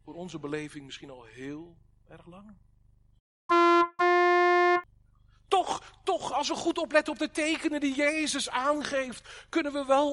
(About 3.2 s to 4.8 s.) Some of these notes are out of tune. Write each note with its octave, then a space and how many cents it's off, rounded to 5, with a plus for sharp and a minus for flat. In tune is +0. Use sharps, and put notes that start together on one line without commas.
F4 -30
F4 +20